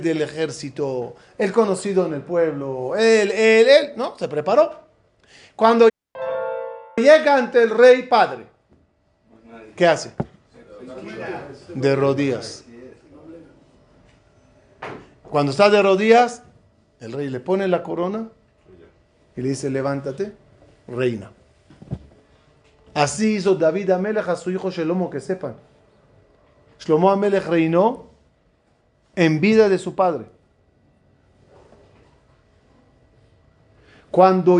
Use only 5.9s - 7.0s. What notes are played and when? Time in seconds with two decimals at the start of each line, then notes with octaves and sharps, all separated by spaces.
6.15 C5
6.18 E5
6.22 A5
6.25 C#5
6.28 A#4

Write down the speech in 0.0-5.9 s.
del ejército, el conocido en el pueblo, él, él, él, ¿no? Se preparó. Cuando